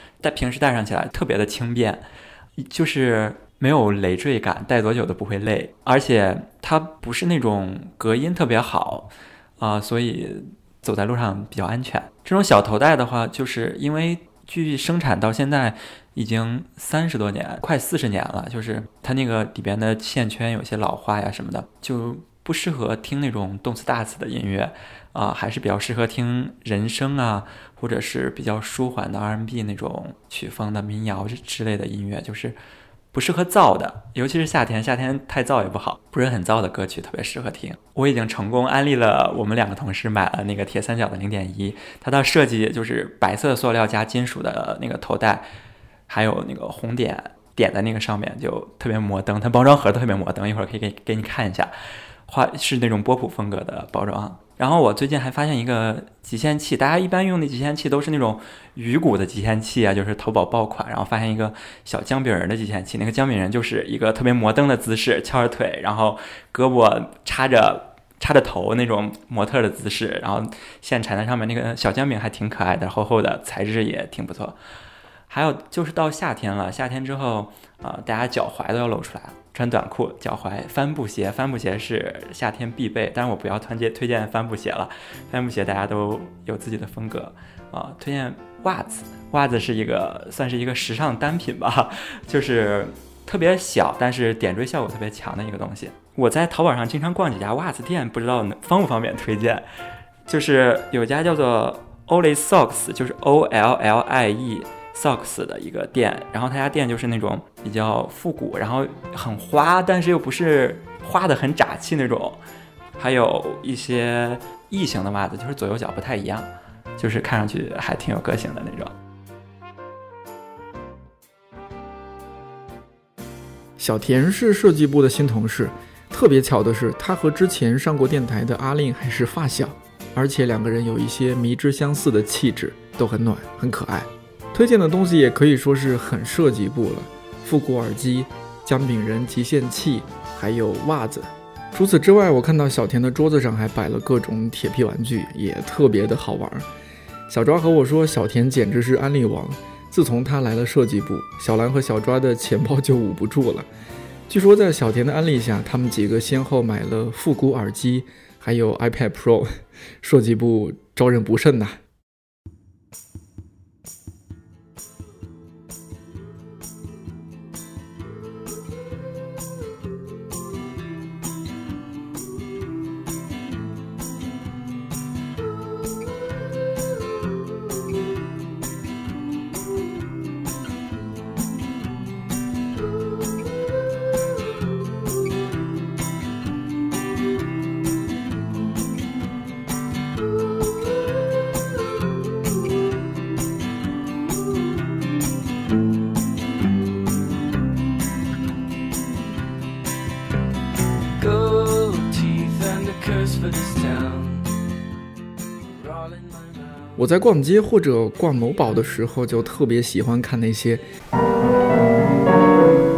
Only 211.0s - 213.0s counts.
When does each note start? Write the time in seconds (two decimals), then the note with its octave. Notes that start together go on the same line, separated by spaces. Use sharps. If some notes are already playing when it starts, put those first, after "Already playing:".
211.13 B2 G3 A#3 A#5
211.41 B2 G3 B3
211.60 F#5
211.70 A#2 G3 A#3 E5
211.98 C#3 G3 A#3
212.26 D3 F#3 A#3 C#5
212.40 C#5
212.55 C#3 E3 B3